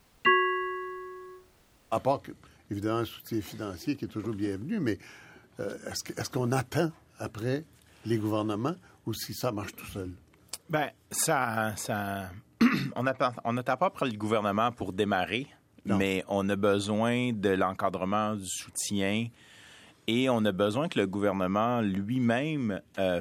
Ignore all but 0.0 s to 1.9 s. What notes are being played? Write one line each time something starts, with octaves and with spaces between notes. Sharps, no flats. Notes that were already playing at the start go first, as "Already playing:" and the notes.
F#4 C#6 G#6 B6 F7